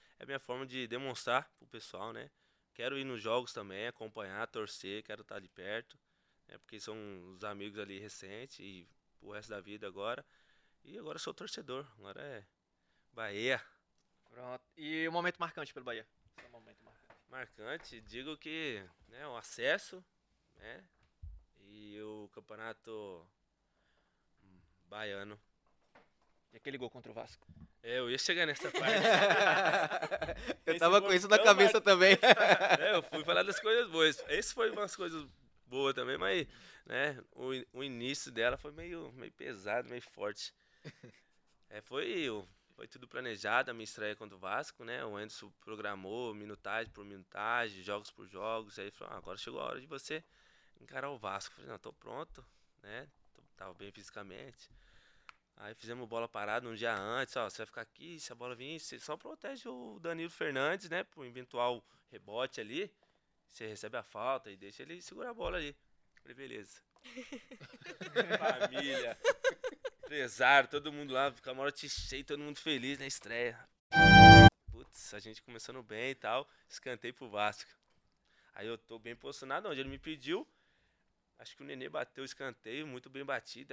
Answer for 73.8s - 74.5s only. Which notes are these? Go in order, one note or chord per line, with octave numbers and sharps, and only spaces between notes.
A1 G2 E3 G5